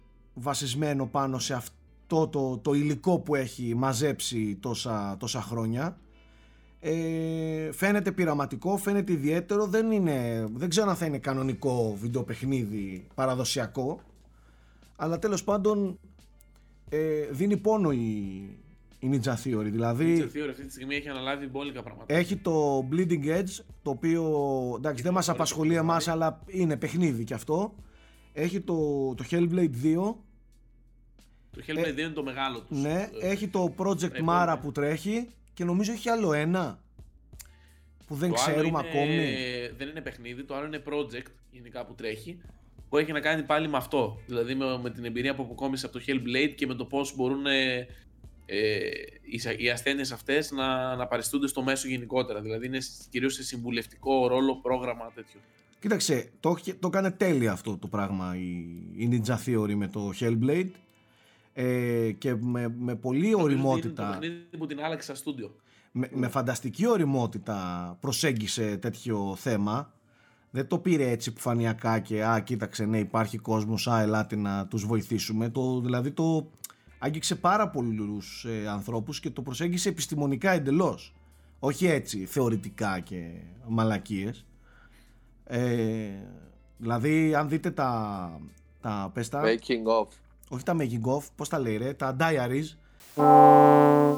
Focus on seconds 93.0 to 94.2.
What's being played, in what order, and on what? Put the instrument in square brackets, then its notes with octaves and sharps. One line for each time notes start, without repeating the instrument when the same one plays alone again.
[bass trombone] D3 [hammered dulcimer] C4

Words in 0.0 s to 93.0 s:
βασισμένο πάνω σε αυτό το, το υλικό που έχει μαζέψει τόσα, τόσα χρόνια ε, φαίνεται πειραματικό, φαίνεται ιδιαίτερο δεν, είναι, δεν ξέρω αν θα είναι κανονικό βιντεοπαιχνίδι παραδοσιακό αλλά τέλος πάντων ε, δίνει πόνο η, η Ninja Theory δηλαδή η Ninja Theory αυτή τη στιγμή έχει αναλάβει μπόλικα πράγματα. έχει το Bleeding Edge το οποίο εντάξει δεν μας απασχολεί εμάς αλλά είναι παιχνίδι κι αυτό. Έχει το, το Hellblade 2 το Hellblade 2 ε, είναι το μεγάλο τους. Ναι, ε, έχει το Project Mara που τρέχει και νομίζω έχει άλλο ένα που δεν ξέρουμε είναι, ακόμη. Δεν είναι παιχνίδι, το άλλο είναι project γενικά που τρέχει που έχει να κάνει πάλι με αυτό. Δηλαδή με, με την εμπειρία που αποκόμισε από το Hellblade και με το πώς μπορούν ε, ε, οι, οι ασθένειες αυτές να, να παριστούνται στο μέσο γενικότερα. Δηλαδή είναι κυρίως σε συμβουλευτικό ρόλο, πρόγραμμα τέτοιο. Κοίταξε, το, το έκανε τέλεια αυτό το πράγμα η, η Ninja Theory με το Hellblade ε, και με, με πολύ οριμότητα. Το που την άλλαξε στούντιο. Με, με φανταστική οριμότητα προσέγγισε τέτοιο θέμα. Δεν το πήρε έτσι επιφανειακά και α, κοίταξε, ναι, υπάρχει κόσμος, α, ελάτε να τους βοηθήσουμε. Το, δηλαδή το άγγιξε πάρα πολλούς ε, ανθρώπους και το προσέγγισε επιστημονικά εντελώς. Όχι έτσι, θεωρητικά και μαλακίες. Ε, δηλαδή, αν δείτε τα, τα πες Making of όχι τα making of, πώς τα λέει ρε, τα diaries,